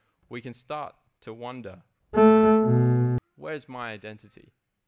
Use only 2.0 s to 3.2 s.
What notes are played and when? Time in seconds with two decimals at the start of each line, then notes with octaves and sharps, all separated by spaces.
2.15 A3
2.64 B2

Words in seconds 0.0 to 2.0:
we can start to wonder